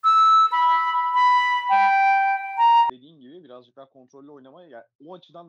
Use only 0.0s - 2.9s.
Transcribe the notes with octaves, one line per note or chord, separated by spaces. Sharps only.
E6
B5
B5
G5
A#5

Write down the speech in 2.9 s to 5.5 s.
dediğin gibi birazcık daha kontrollü oynamaya yani o açıdan